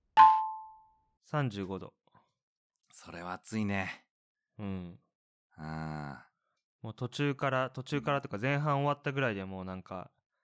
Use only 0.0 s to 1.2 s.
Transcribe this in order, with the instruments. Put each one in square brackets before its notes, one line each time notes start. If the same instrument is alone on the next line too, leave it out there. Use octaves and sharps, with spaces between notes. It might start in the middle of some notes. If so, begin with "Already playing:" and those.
[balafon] A5 C6